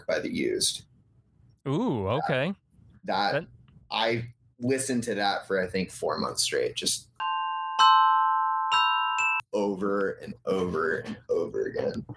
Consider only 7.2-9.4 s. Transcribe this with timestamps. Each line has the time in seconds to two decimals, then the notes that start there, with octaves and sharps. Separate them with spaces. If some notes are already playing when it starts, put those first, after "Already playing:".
Already playing: A5 C6 G6 F7
7.79 A5 C6 E6 G6
8.72 B5 E6 G6 F7
9.19 E7